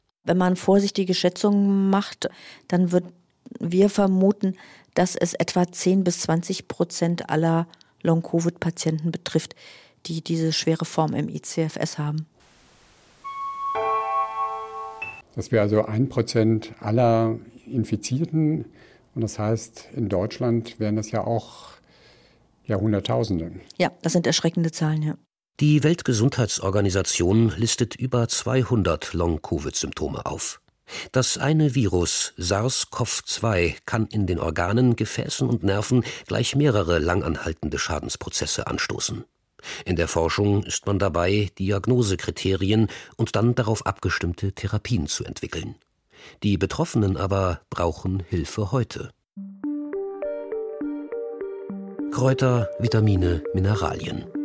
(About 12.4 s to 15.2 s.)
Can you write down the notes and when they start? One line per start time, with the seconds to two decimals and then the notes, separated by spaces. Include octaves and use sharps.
13.24 C#6
13.75 A4 E5 G5
15.02 E7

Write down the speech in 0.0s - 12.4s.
Wenn man vorsichtige Schätzungen macht, dann wird wir vermuten, dass es etwa 10 bis 20 Prozent aller Long-Covid-Patienten betrifft, die diese schwere Form im ICFS haben.